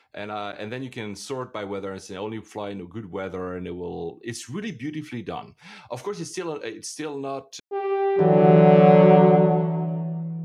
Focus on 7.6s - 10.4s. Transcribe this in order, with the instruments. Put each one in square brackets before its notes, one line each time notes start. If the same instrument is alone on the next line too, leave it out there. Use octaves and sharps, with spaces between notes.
[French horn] G4
[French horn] D3 [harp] E3 [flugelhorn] F#3